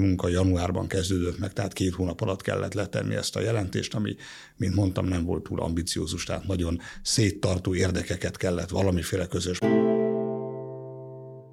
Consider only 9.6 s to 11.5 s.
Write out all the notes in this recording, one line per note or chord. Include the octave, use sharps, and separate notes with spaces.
C3 A3 E4 G4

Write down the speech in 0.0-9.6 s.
munka januárban kezdődött meg, tehát két hónap alatt kellett tenni ezt a jelentést, ami, mint mondtam, nem volt túl ambiciózus, tehát nagyon széttartó érdekeket kellett valamiféle közös